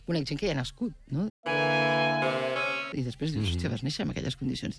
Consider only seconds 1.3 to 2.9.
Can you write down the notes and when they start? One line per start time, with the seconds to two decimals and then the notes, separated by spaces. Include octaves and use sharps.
1.46 D3 E3 A#3 E5 G#5
2.22 C3
2.55 C#4 E6